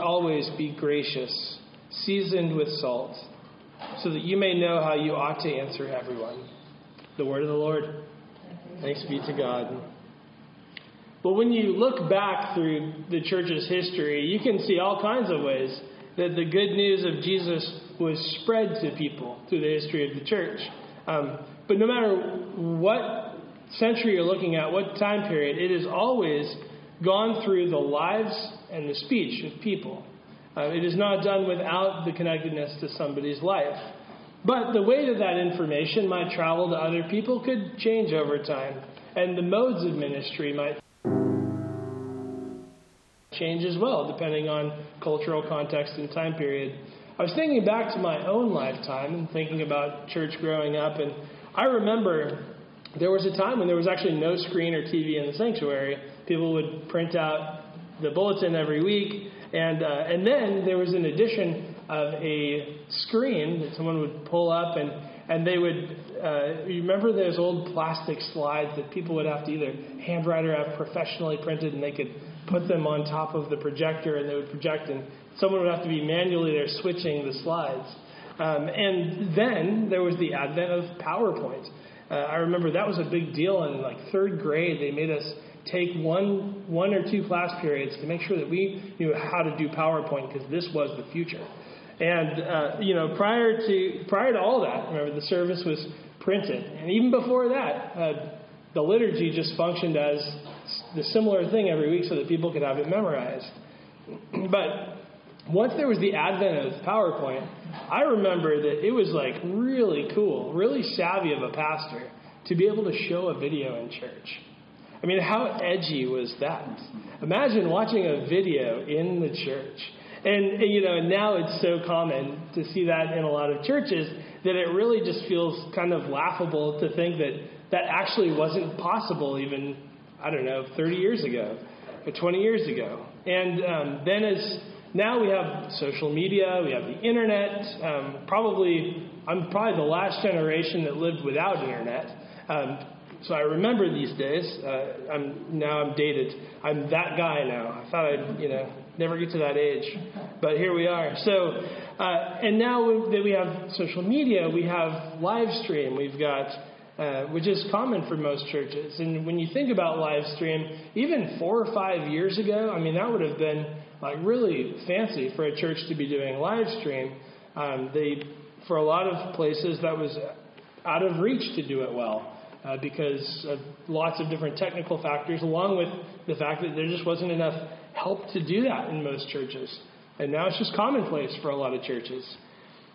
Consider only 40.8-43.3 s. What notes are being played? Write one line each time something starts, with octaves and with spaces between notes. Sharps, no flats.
G#2 C3 E3 F#3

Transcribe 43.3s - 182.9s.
change as well, depending on cultural context and time period. I was thinking back to my own lifetime and thinking about church growing up, and I remember there was a time when there was actually no screen or TV in the sanctuary. People would print out the bulletin every week, and uh, and then there was an addition of a screen that someone would pull up, and and they would. Uh, you remember those old plastic slides that people would have to either handwrite or have professionally printed, and they could put them on top of the projector, and they would project, and someone would have to be manually there switching the slides. Um, and then there was the advent of PowerPoint. Uh, I remember that was a big deal in like third grade. They made us take one one or two class periods to make sure that we knew how to do PowerPoint because this was the future. And uh, you know, prior to prior to all that, remember the service was printed, and even before that, uh, the liturgy just functioned as the similar thing every week so that people could have it memorized. but once there was the advent of PowerPoint, I remember that it was like really cool, really savvy of a pastor to be able to show a video in church. I mean, how edgy was that? Imagine watching a video in the church. And, you know, now it's so common to see that in a lot of churches that it really just feels kind of laughable to think that that actually wasn't possible even, I don't know, 30 years ago or 20 years ago. And um, then as now we have social media, we have the internet. Um, probably, I'm probably the last generation that lived without internet. Um, so I remember these days. Uh, I'm now I'm dated. I'm that guy now. I thought I'd you know never get to that age, but here we are. So uh, and now that we have social media, we have live stream. We've got uh, which is common for most churches. And when you think about live stream, even four or five years ago, I mean, that would have been like really fancy for a church to be doing live stream. Um, they, for a lot of places, that was out of reach to do it well. Uh, because of lots of different technical factors, along with the fact that there just wasn't enough help to do that in most churches. And now it's just commonplace for a lot of churches.